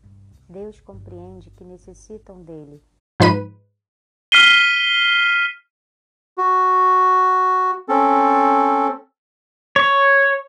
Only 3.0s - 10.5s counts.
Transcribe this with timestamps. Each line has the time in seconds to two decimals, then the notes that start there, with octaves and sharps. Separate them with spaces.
3.20 G#2 F3 D#4 B4 B5 D#7
4.32 F6 B6 C7 D#7 G7
6.38 F#4
7.89 C4 C#4 A4
9.76 C#5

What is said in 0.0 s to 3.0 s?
Deus compreende que necessitam dele,